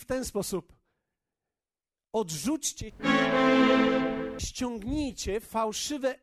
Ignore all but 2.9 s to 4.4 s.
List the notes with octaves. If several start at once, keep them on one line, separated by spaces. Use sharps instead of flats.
E3 A3 C4 C#4 C#5
C4 C5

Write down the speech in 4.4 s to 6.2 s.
ściągnijcie fałszywe